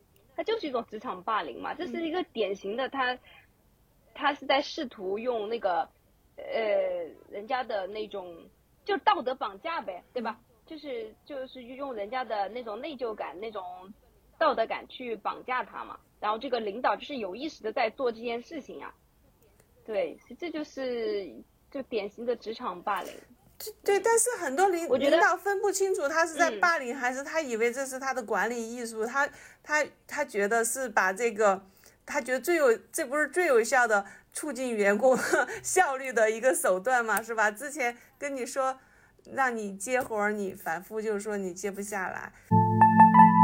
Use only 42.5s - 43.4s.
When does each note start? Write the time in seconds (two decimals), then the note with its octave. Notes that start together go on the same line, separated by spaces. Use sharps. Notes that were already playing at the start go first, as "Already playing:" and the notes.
Already playing: A2 F3 A3 A5
42.81 A5
43.00 A5
43.14 B5
43.19 A5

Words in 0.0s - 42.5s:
它就是一种职场霸凌嘛，这是一个典型的，他他是在试图用那个呃人家的那种就道德绑架呗，对吧？就是就是用人家的那种内疚感、那种道德感去绑架他嘛。然后这个领导就是有意识的在做这件事情呀，对，这就是就典型的职场霸凌。对，但是很多领领导分不清楚他是在霸凌还是他以为这是他的管理艺术，他他他觉得是把这个，他觉得最有这不是最有效的促进员工效率的一个手段嘛，是吧？之前跟你说让你接活儿，你反复就是说你接不下来。